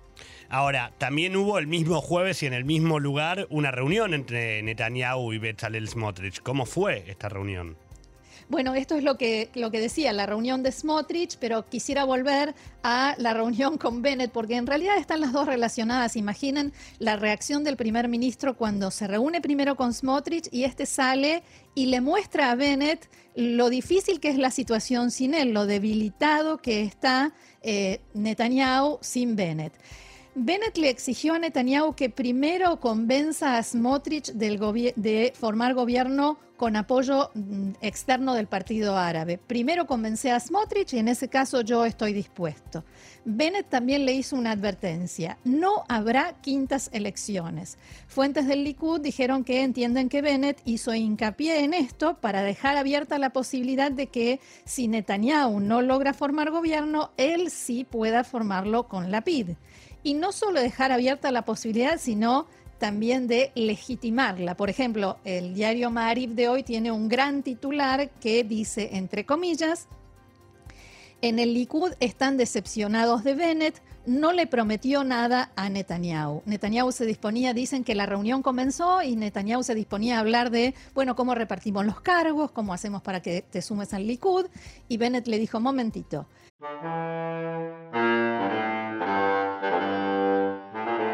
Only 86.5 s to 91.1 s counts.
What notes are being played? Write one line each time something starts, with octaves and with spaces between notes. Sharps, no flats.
D3
E3
A#2
G2
A2
F2
G2
G2
F2
G2
A2
A#2
A2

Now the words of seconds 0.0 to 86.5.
Ahora, también hubo el mismo jueves y en el mismo lugar una reunión entre Netanyahu y Bezalel Smotrich. ¿Cómo fue esta reunión? Bueno, esto es lo que, lo que decía, la reunión de Smotrich, pero quisiera volver a la reunión con Bennett, porque en realidad están las dos relacionadas. Imaginen la reacción del primer ministro cuando se reúne primero con Smotrich y este sale y le muestra a Bennett lo difícil que es la situación sin él, lo debilitado que está eh, Netanyahu sin Bennett. Bennett le exigió a Netanyahu que primero convenza a Smotrich de formar gobierno con apoyo mm, externo del Partido Árabe. Primero convencé a Smotrich y en ese caso yo estoy dispuesto. Bennett también le hizo una advertencia. No habrá quintas elecciones. Fuentes del Likud dijeron que entienden que Bennett hizo hincapié en esto para dejar abierta la posibilidad de que si Netanyahu no logra formar gobierno, él sí pueda formarlo con la PID y no solo dejar abierta la posibilidad, sino también de legitimarla. Por ejemplo, el diario Marif de hoy tiene un gran titular que dice, entre comillas, en el Likud están decepcionados de Bennett, no le prometió nada a Netanyahu. Netanyahu se disponía, dicen que la reunión comenzó y Netanyahu se disponía a hablar de, bueno, cómo repartimos los cargos, cómo hacemos para que te sumes al Likud, y Bennett le dijo, momentito,